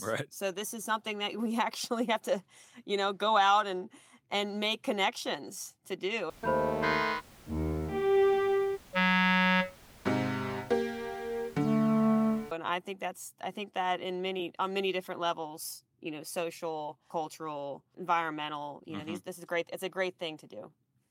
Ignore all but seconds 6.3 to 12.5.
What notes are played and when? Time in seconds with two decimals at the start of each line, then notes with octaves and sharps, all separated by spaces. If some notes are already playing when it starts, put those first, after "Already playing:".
6.44 D#2 A3 C5 B5 G6
6.83 D#3 B4 C6 G6
7.49 D#2
7.94 G4
8.95 F#3
10.05 G#2 C3 D#4
10.70 A#3 G4
11.56 D3 A3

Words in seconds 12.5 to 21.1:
And I think that's I think that in many on many different levels, you know, social, cultural, environmental, you know, Mm-hmm. these this is great. It's a great thing to do.